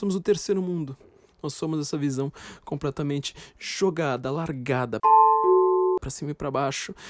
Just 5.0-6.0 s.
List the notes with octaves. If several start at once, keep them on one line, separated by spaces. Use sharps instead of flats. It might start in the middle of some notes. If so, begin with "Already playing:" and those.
A4 A5 C6
F#4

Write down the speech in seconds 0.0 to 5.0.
somos o terceiro mundo. Nós somos essa visão completamente jogada, largada